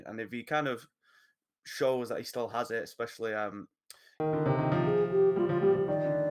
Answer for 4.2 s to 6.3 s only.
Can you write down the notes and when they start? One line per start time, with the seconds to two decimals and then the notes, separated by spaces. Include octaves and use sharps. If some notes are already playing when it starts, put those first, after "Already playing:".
Already playing: D#3 A#4
4.33 D3
4.46 C3
4.59 D#3
4.72 F3
4.85 G#4
5.11 G4
5.36 G3 F4
5.48 F3 F4
5.62 G3 G4
5.75 F3
5.88 D#3 D5
6.05 D3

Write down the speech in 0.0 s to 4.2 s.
And if he kind of shows that he still has it, especially um,